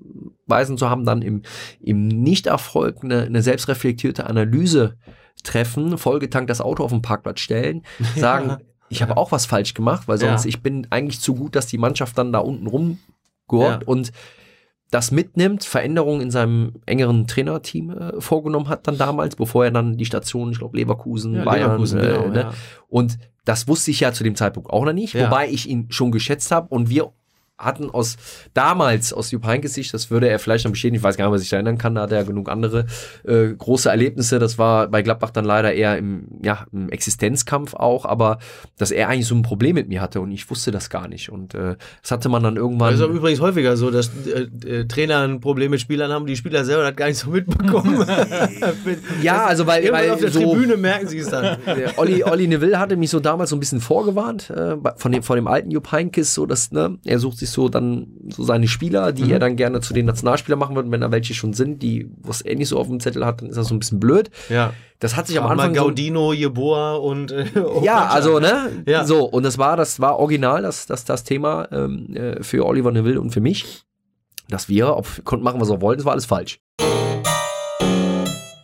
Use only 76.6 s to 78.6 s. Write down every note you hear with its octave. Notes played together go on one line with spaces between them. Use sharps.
A#1 D#3 A3 A#3
D5 D#5 F5 G5 A#5 B5
F#2 C3 F3
E5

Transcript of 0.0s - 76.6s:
nachweisen zu haben, dann im, im Nichterfolg eine, eine selbstreflektierte Analyse treffen, vollgetankt das Auto auf den Parkplatz stellen, sagen, Ja. ich habe auch was falsch gemacht, weil sonst Ja. ich bin eigentlich zu gut, dass die Mannschaft dann da unten rumgurt Ja. und das mitnimmt, Veränderungen in seinem engeren Trainerteam äh, vorgenommen hat dann damals, bevor er dann die Station, ich glaube Leverkusen, Ja, Bayern, Leverkusen, äh, genau, ne? und das wusste ich ja zu dem Zeitpunkt auch noch nicht, wobei ich ihn schon geschätzt habe und wir hatten aus damals aus Jupp Heynckes Sicht, das würde er vielleicht noch bestätigen, ich weiß gar nicht, ob er sich da erinnern kann, da hat er genug andere äh, große Erlebnisse, das war bei Gladbach dann leider eher im, ja, im Existenzkampf auch, aber dass er eigentlich so ein Problem mit mir hatte und ich wusste das gar nicht und äh, das hatte man dann irgendwann Das ist übrigens häufiger so, dass äh, äh, Trainer ein Problem mit Spielern haben, die Spieler selber das gar nicht so mitbekommen. ja, also weil, Irgendwann weil auf der so, Tribüne merken sie es dann. Olli, Olli Neville hatte mich so damals so ein bisschen vorgewarnt äh, von dem, von dem alten Jupp Heynckes, so dass, ne, er sucht sich so dann so seine Spieler, die er dann gerne zu den Nationalspielern machen wird. Und wenn da welche schon sind, die was er nicht so auf dem Zettel hat, dann ist das so ein bisschen blöd. Ja. Das hat sich am Anfang so, Gaudino, Jeboa und äh, ja, also ne, Ja. so und das war das war original das das das Thema ähm, äh, für Oliver Neville und für mich, dass wir ob, konnten machen was wir wollten, das war alles falsch.